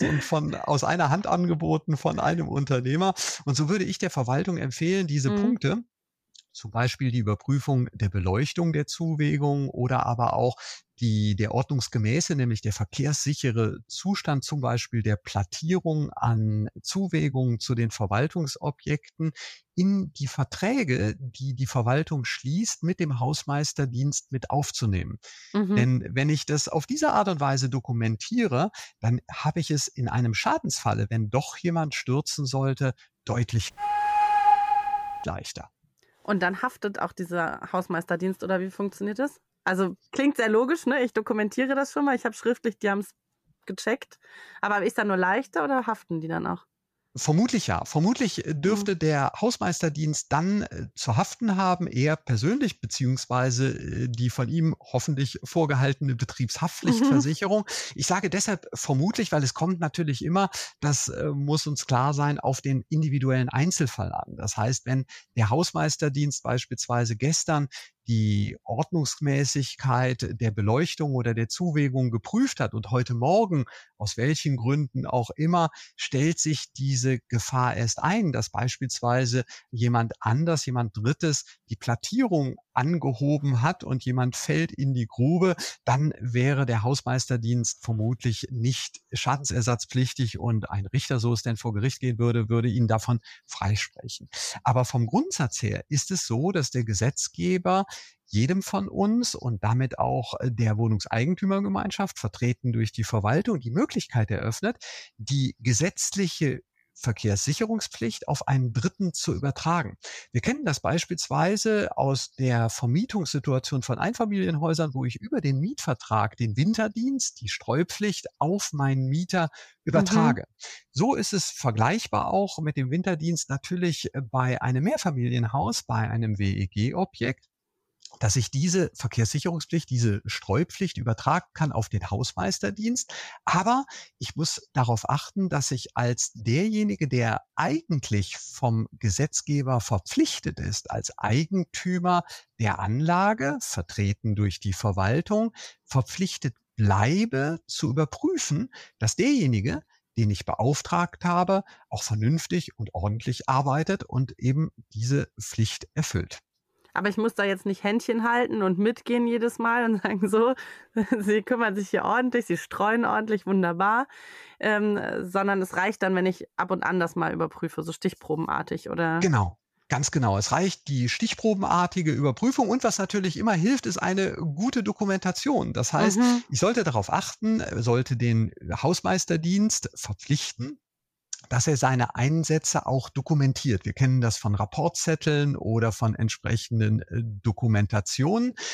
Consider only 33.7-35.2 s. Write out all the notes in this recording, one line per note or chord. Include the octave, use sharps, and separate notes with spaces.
G#5